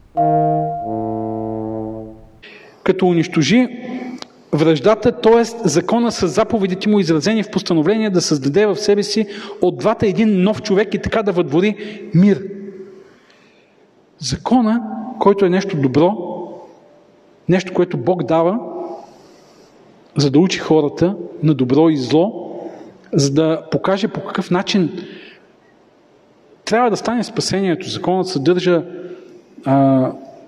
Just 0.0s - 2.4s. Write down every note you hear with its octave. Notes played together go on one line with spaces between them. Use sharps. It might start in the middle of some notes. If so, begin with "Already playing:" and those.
D#3 F5
A2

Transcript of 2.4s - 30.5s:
като унищожи връждата, т.е. закона с заповедите му изразени в постановление да създаде в себе си от двата един нов човек и така да въдвори мир. Закона, който е нещо добро, нещо, което Бог дава, за да учи хората на добро и зло, за да покаже по какъв начин трябва да стане спасението. Законът съдържа а,